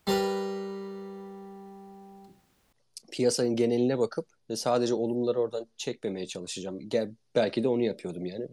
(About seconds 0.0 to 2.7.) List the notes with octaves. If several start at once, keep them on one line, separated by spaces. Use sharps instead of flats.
G3 A#4 B4